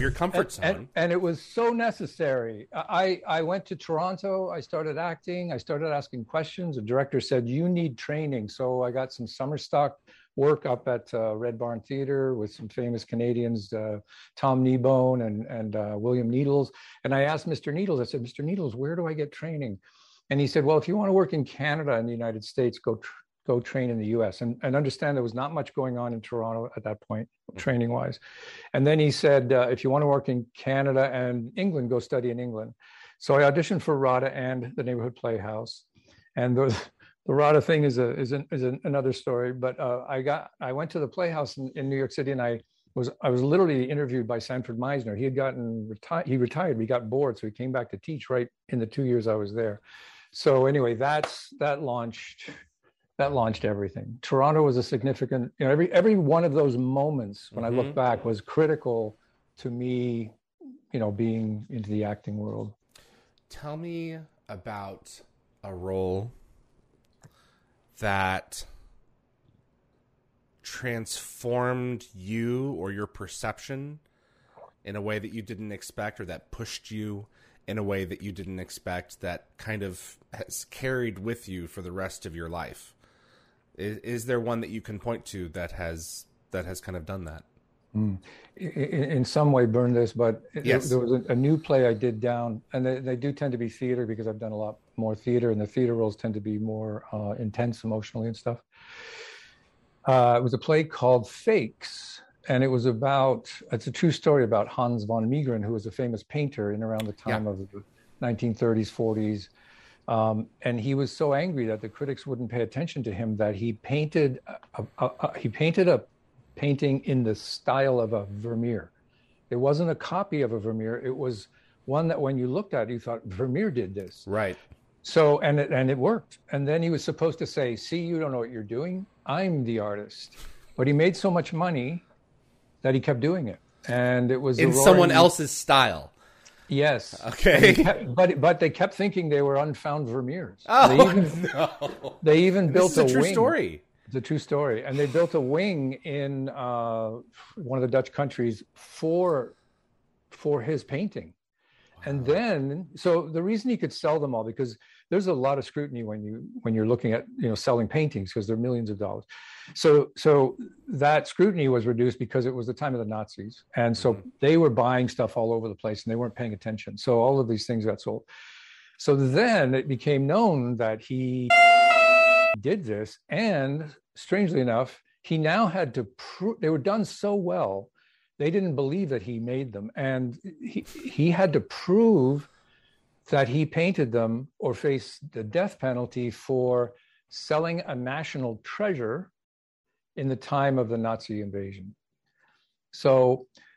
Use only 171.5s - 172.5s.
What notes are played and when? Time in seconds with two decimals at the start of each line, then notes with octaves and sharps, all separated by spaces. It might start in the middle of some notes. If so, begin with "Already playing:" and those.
Already playing: F5
171.91 E5